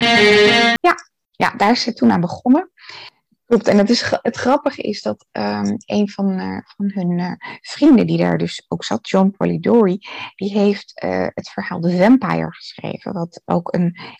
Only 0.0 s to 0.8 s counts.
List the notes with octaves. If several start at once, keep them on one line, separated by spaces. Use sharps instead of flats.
A#3
G#3
G#3
A#3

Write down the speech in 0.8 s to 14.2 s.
Ja, ja daar is ze toen aan begonnen. Klopt, en het, is, het grappige is dat um, een van, uh, van hun uh, vrienden, die daar dus ook zat, John Polidori, die heeft uh, het verhaal The Vampire geschreven, wat ook een